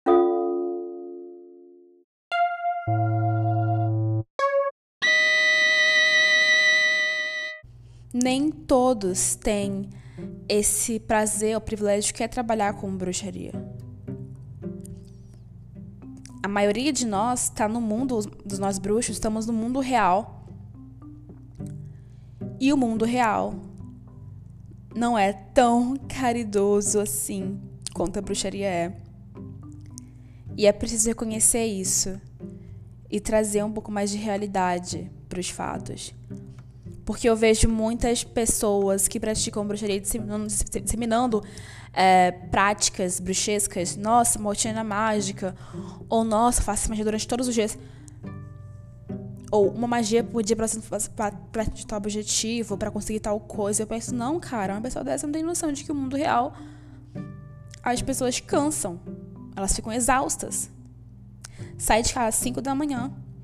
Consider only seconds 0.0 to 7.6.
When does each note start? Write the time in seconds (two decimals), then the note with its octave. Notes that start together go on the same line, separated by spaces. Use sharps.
0.06 C#4 F4 A4 D5 F5 D#6
2.32 F5
2.87 A2
4.39 C#5
5.02 D#5 B6